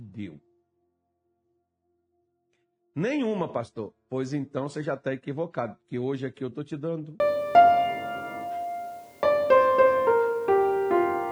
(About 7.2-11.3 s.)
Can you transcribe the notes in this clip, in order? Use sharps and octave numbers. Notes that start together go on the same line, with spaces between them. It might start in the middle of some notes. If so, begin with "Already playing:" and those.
Already playing: D5
F5
D5
C5
C5
A#4
G4
F4